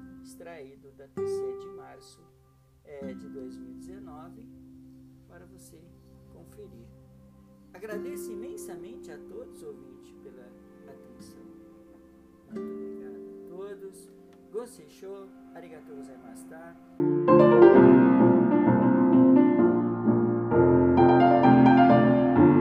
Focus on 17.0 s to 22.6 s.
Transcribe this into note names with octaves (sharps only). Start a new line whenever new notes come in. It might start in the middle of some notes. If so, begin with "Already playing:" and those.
Already playing: D3 F3
D2 D3 F3 C5
D5
A#4
F4
G4
C2 A#2 F3 C4
C2 A#2 F3 C4
D4
C2 A#2 F3 C4
C4
C4
C2 A#2 F3 C4
D4
A#1 A#2 F3 F4
A#1 A#2 F3
F1 F2 C3 F3 A#4
F1 F2 C3 F3 G5
G5
F5
D5
D2 C3 F3 G5
G5
F5
D2 C3 F3 D5
G1 D3 F3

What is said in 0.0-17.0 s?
extraído da TC de março é, de 2019, para você conferir. Agradeço imensamente a todos, ouvintes, pela atenção. Muito obrigado a todos. Gostei, show, arigatou gozaimashita.